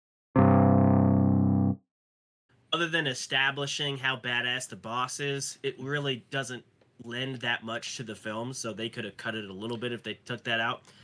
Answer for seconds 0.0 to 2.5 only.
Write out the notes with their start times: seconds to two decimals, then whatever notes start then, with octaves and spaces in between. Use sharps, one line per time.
0.36 G2 C3